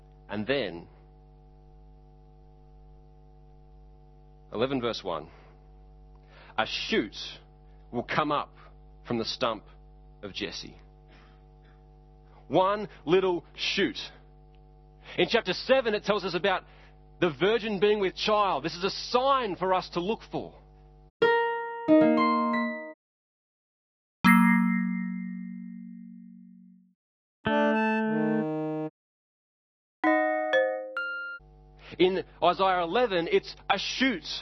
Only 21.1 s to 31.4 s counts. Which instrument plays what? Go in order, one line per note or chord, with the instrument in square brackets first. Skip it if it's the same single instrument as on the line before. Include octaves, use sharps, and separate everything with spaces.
[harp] A#4
D#4
A#3
C6
B6
[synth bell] F#3 A#3 A#6 C7
[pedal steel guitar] A3 [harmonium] D4
[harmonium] A5
D#3
[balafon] D#4 [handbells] D#5 F#5
[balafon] C5
[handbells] F6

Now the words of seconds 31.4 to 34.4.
In Isaiah 11, it's a shoot